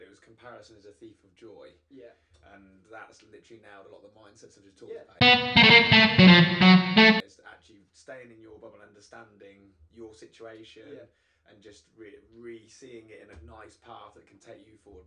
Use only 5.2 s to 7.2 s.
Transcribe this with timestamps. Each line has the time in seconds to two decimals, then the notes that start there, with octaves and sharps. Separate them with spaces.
5.22 B3
5.57 A#3
5.63 A3
5.70 A#3
5.92 A3
6.19 F#3
6.27 F3
6.61 F#3
6.97 A3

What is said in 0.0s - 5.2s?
It was comparison is a thief of joy. yeah And that's literally nailed a lot of the mindsets I've just talked Yeah. about.